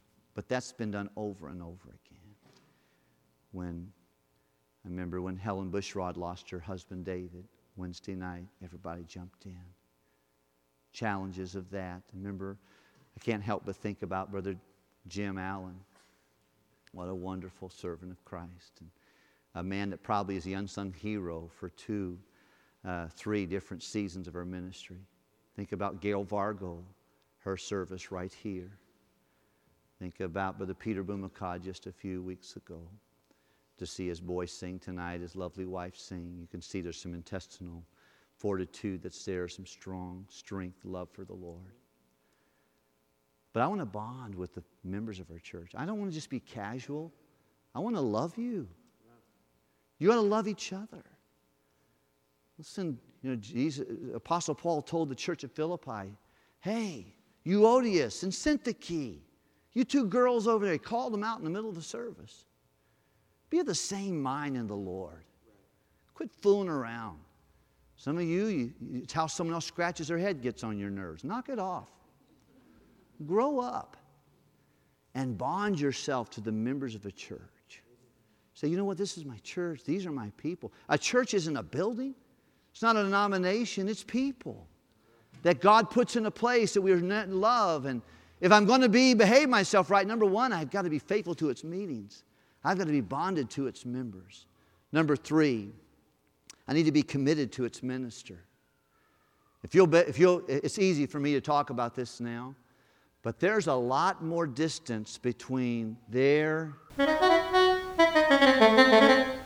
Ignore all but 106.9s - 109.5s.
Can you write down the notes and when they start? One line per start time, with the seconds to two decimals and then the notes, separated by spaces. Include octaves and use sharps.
106.99 C#4
107.06 D#4
107.21 F#4
107.29 E4
107.52 F#4
107.99 E4
108.15 D#4
108.30 C#4
108.41 C#4
108.46 C4
108.61 A3
108.77 C4
108.92 A3
109.01 C#4
109.08 C4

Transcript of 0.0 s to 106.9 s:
but that's been done over and over again. When I remember when Helen Bushrod lost her husband David Wednesday night, everybody jumped in. Challenges of that. I remember, I can't help but think about Brother Jim Allen. What a wonderful servant of Christ. And a man that probably is the unsung hero for two, uh, three different seasons of our ministry. Think about Gail Vargo, her service right here. Think about Brother Peter Bumacad just a few weeks ago. To see his boy sing tonight, his lovely wife sing, you can see there's some intestinal fortitude that's there, some strong strength, love for the Lord. But I want to bond with the members of our church. I don't want to just be casual. I want to love you. You got to love each other. Listen, you know, Jesus, Apostle Paul told the church of Philippi, hey, Euodias and Syntyche, you two girls over there, he called them out in the middle of the service. Be of the same mind in the Lord. Quit fooling around. Some of you, you, it's how someone else scratches their head gets on your nerves. Knock it off. Grow up and bond yourself to the members of a church. Say, you know what? This is my church. These are my people. A church isn't a building, it's not a denomination, it's people that God puts in a place that we are in love. And if I'm going to be behave myself right, number one, I've got to be faithful to its meetings. I've got to be bonded to its members. Number three, I need to be committed to its minister. If you'll, be, if you'll, it's easy for me to talk about this now, but there's a lot more distance between there